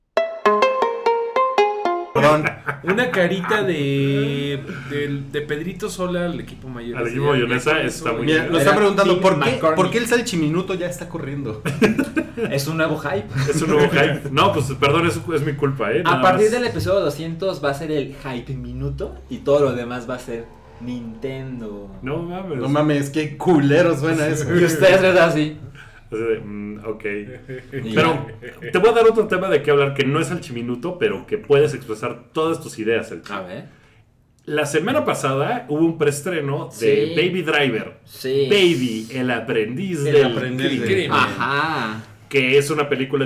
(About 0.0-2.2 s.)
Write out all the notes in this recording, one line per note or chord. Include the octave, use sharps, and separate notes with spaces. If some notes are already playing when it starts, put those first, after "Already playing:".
E5
G#3
C5
A#4
A#4
C5
G#4
F4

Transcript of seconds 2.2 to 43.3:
Perdón. una carita de, de, de Pedrito Sola al equipo mayonesa. Al equipo mayonesa está muy bien. lo están preguntando, ¿por qué. ¿por qué el salchiminuto ya está corriendo? Es un nuevo hype. Es un nuevo hype. No, pues perdón, es, es mi culpa, ¿eh? A partir más. del episodio 200 va a ser el hype minuto y todo lo demás va a ser Nintendo. No mames. No mames, qué culero suena eso. Y ustedes así. Así de, mm, ok. Pero te voy a dar otro tema de qué hablar que no es el chiminuto, pero que puedes expresar todas tus ideas. El. A ver. La semana pasada hubo un preestreno de Sí. Baby Driver. Sí. Baby, el aprendiz El del aprendiz crimen. del crimen. Ajá. Que es una película